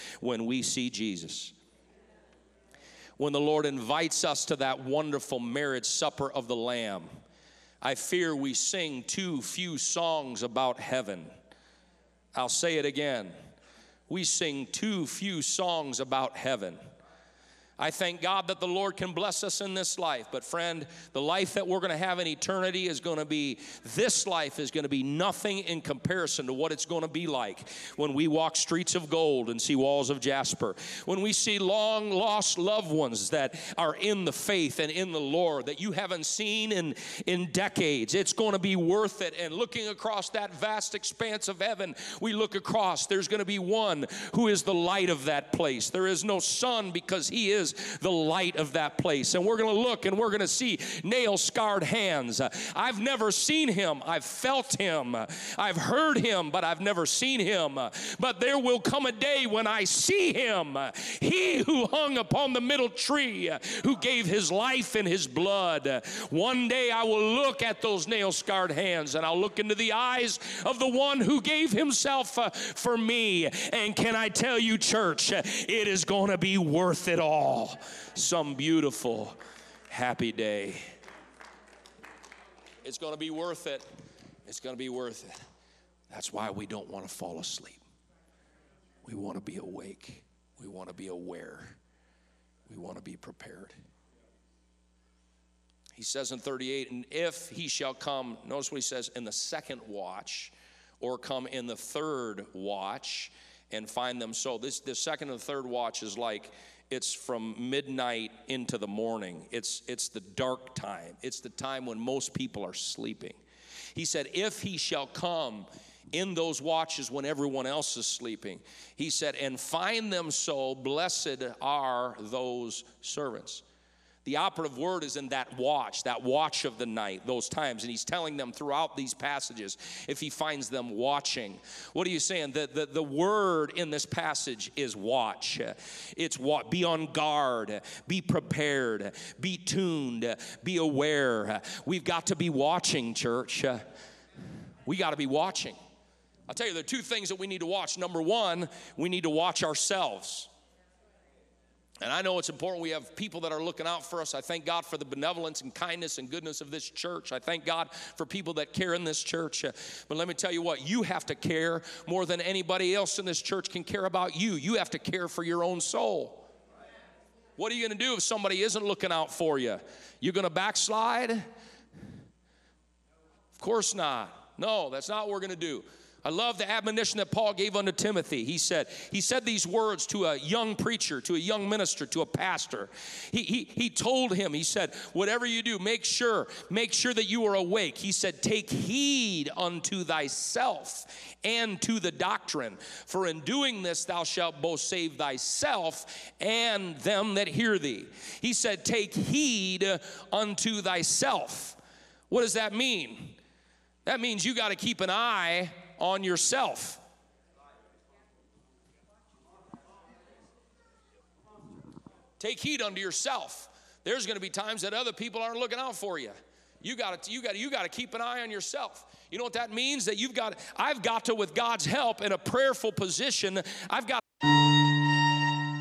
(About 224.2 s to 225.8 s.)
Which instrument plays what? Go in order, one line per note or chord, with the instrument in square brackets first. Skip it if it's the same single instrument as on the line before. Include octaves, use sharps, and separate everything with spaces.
[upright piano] D3 [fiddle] A#5
[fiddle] A#5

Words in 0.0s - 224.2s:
when we see Jesus. When the Lord invites us to that wonderful marriage supper of the Lamb, I fear we sing too few songs about heaven. I'll say it again we sing too few songs about heaven. I thank God that the Lord can bless us in this life. But, friend, the life that we're going to have in eternity is going to be, this life is going to be nothing in comparison to what it's going to be like when we walk streets of gold and see walls of jasper. When we see long lost loved ones that are in the faith and in the Lord that you haven't seen in, in decades. It's going to be worth it. And looking across that vast expanse of heaven, we look across, there's going to be one who is the light of that place. There is no sun because he is is the light of that place. And we're going to look and we're going to see nail scarred hands. I've never seen him. I've felt him. I've heard him, but I've never seen him. But there will come a day when I see him. He who hung upon the middle tree, who gave his life and his blood. One day I will look at those nail scarred hands and I'll look into the eyes of the one who gave himself uh, for me. And can I tell you, church, it is going to be worth it all some beautiful, happy day. It's going to be worth it. It's going to be worth it. That's why we don't want to fall asleep. We want to be awake. We want to be aware. We want to be prepared. He says in 38, and if he shall come, notice what he says, in the second watch, or come in the third watch and find them so. This the second and third watch is like it's from midnight into the morning. It's, it's the dark time. It's the time when most people are sleeping. He said, If he shall come in those watches when everyone else is sleeping, he said, and find them so, blessed are those servants. The operative word is in that watch, that watch of the night, those times. And he's telling them throughout these passages if he finds them watching. What are you saying? The, the, the word in this passage is watch. It's what? Be on guard, be prepared, be tuned, be aware. We've got to be watching, church. We got to be watching. I'll tell you, there are two things that we need to watch. Number one, we need to watch ourselves. And I know it's important we have people that are looking out for us. I thank God for the benevolence and kindness and goodness of this church. I thank God for people that care in this church. Uh, but let me tell you what, you have to care more than anybody else in this church can care about you. You have to care for your own soul. What are you going to do if somebody isn't looking out for you? You're going to backslide? Of course not. No, that's not what we're going to do. I love the admonition that Paul gave unto Timothy. He said, he said these words to a young preacher, to a young minister, to a pastor. He, he, he told him, he said, whatever you do, make sure, make sure that you are awake. He said, take heed unto thyself and to the doctrine. For in doing this, thou shalt both save thyself and them that hear thee. He said, take heed unto thyself. What does that mean? That means you got to keep an eye on yourself. Take heed unto yourself. There's going to be times that other people aren't looking out for you. You got to you got you got to keep an eye on yourself. You know what that means? That you've got I've got to with God's help in a prayerful position, I've got